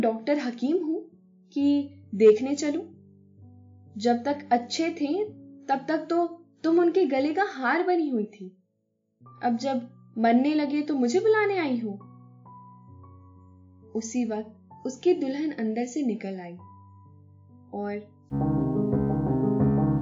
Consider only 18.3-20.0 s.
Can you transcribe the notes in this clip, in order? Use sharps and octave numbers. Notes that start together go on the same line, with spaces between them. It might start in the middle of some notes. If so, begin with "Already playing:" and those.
Already playing: C#2
D#3
C3
G#3
C#2
D#3
C3
G#3
C#2
D#3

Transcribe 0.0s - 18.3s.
डॉक्टर हकीम हूँ कि देखने चलूँ? जब तक अच्छे थे, तब तक तो तुम उनके गले का हार बनी हुई थी। अब जब मरने लगे तो मुझे बुलाने आई हो। उसी वक्त उसकी दुल्हन अंदर से निकल आई और